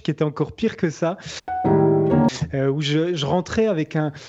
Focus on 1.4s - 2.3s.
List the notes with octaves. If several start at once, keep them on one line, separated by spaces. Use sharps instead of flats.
F#5
A2 D#3 G3 G#3 E4
D3 D#3 A#3 C#5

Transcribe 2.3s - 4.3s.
où je, je, rentrais avec un,